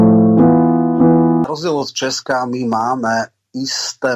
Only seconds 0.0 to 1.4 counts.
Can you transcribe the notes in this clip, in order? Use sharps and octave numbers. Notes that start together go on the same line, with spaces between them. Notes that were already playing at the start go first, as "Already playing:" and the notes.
Already playing: A2 F3 A3
E3 B3 F4
E3 B3 F4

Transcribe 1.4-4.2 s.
rozdiel od Česka my máme isté